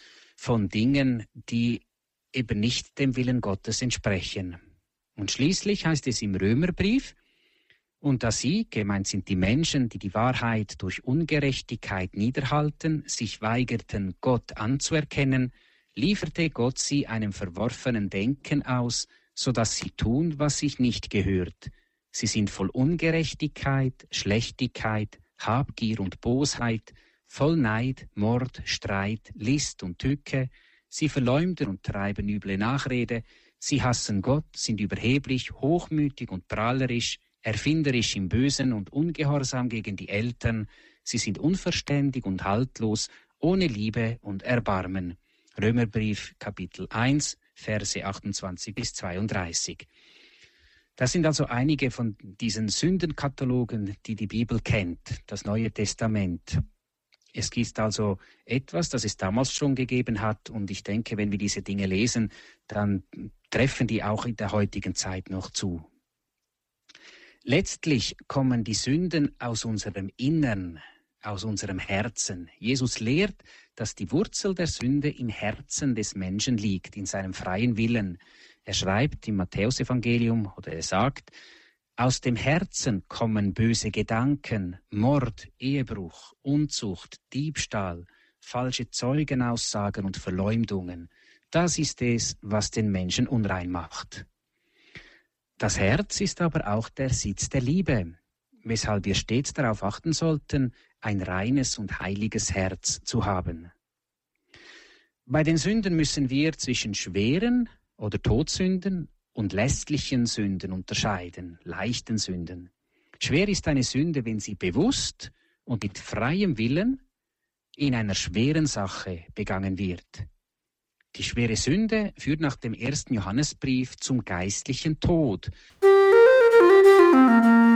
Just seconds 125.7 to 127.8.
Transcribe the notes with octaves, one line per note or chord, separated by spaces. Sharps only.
G4
A#4
C5
A#4
A#4
F4
G4
G4
F4
C4
A#3
A#3